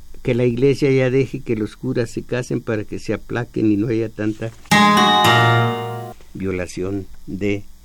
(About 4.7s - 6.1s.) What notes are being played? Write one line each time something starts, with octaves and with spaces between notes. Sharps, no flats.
G#3
F#4
A#2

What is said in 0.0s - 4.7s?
que la iglesia ya deje que los curas se casen para que se aplaquen y no haya tanta